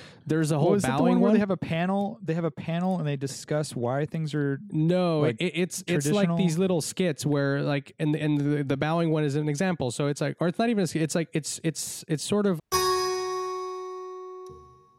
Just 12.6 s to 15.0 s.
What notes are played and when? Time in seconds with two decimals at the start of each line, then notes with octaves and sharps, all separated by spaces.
12.72 F#4 G#5 A#5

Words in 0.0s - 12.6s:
there's a whole is bowing the one where one. they have a panel? They have a panel and they discuss why things are. No, like, it, it's it's like these little skits where like and and the, the bowing one is an example. So it's like or it's not even a it's like it's it's it's sort of